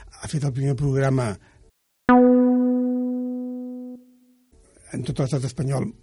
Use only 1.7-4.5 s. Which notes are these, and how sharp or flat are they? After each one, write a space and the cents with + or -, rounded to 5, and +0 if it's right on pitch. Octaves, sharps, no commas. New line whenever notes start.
B3 +20